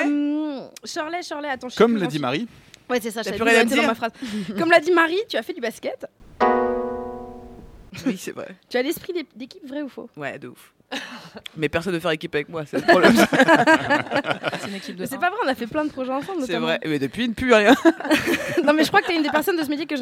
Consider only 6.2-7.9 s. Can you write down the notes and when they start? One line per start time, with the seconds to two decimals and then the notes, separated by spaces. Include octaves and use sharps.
6.41 A#3 B3 F#4 G#4 B4 D#5